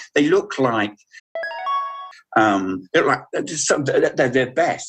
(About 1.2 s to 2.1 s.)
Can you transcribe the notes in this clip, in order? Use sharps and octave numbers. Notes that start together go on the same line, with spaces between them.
E5
G#6
A#5
F#5
C#6